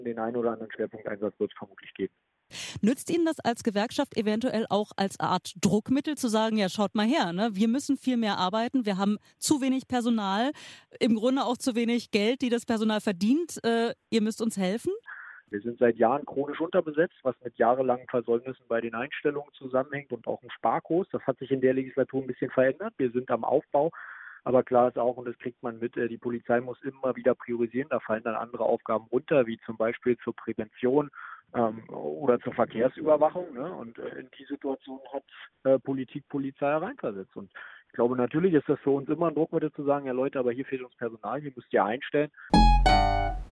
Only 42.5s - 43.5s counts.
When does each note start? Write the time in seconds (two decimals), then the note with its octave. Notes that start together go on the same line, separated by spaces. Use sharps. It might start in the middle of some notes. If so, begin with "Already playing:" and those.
42.54 F1 G#5
42.86 G2 F#5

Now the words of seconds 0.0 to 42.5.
Den einen oder anderen Schwerpunkteinsatz wird es vermutlich geben. Nützt Ihnen das als Gewerkschaft eventuell auch als Art Druckmittel zu sagen, ja, schaut mal her, ne? wir müssen viel mehr arbeiten, wir haben zu wenig Personal, im Grunde auch zu wenig Geld, die das Personal verdient, äh, ihr müsst uns helfen? Wir sind seit Jahren chronisch unterbesetzt, was mit jahrelangen Versäumnissen bei den Einstellungen zusammenhängt und auch im Sparkurs. Das hat sich in der Legislatur ein bisschen verändert. Wir sind am Aufbau aber klar ist auch, und das kriegt man mit, äh, die Polizei muss immer wieder priorisieren. Da fallen dann andere Aufgaben runter, wie zum Beispiel zur Prävention ähm, oder zur Verkehrsüberwachung. Ne? Und äh, in die Situation hat äh, Politik Polizei reinversetzt. Und ich glaube, natürlich ist das für uns immer ein Druckmittel zu sagen, ja Leute, aber hier fehlt uns Personal, hier müsst ihr einstellen.